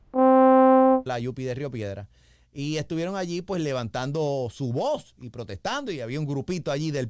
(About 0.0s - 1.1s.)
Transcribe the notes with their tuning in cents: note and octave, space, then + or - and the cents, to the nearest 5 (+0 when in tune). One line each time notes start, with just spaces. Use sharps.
C4 +0